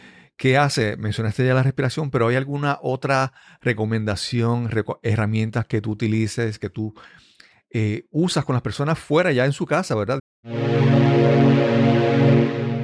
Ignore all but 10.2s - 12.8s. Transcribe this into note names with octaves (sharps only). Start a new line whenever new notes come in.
A#2 C#3